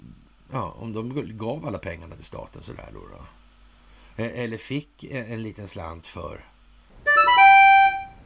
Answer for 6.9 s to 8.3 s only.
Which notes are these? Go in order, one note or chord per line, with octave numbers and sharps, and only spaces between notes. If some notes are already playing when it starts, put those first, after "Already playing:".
D5
E6
B5
G5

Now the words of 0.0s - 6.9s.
ja, om de gav alla pengarna till staten sådär då, då e, eller fick en, liten slant för